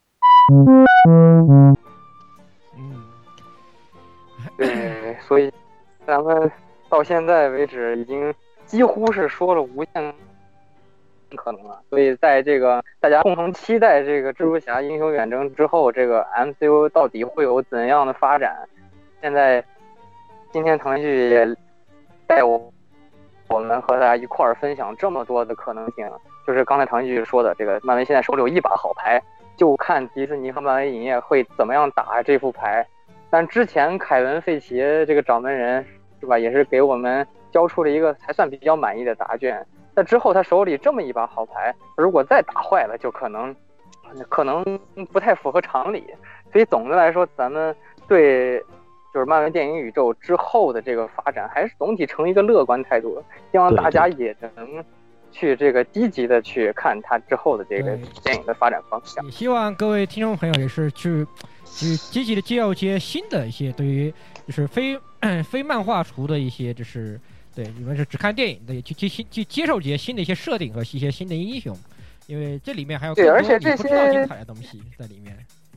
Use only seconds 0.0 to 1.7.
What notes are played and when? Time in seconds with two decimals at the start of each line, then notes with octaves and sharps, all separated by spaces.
0.22 B5
0.49 C#3
0.66 C4
0.86 F#5
1.05 E3
1.48 C#3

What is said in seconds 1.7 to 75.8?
嗯，对，所以咱们到现在为止已经几乎是说了无限可能了。所以在这个大家共同期待这个蜘蛛侠英雄远征之后，这个 MCU 到底会有怎样的发展？现在今天腾讯也带我我们和大家一块儿分享这么多的可能性，就是刚才唐旭说的，这个漫威现在手里有一把好牌，就看迪士尼和漫威影业会怎么样打这副牌。但之前凯文·费奇这个掌门人是吧，也是给我们交出了一个还算比较满意的答卷。那之后他手里这么一把好牌，如果再打坏了，就可能可能不太符合常理。所以总的来说，咱们对就是漫威电影宇宙之后的这个发展，还是总体呈一个乐观态度。希望大家也能去这个积极的去看它之后的这个电影的发展方向。也希望各位听众朋友也是去去积极的接受一些新的一些对于就是非非漫画图的一些就是对你们是只看电影的，也去去去接受这些新的一些设定和一些新的英雄，因为这里面还有对更多而且这你不知道些精彩的东西在里面。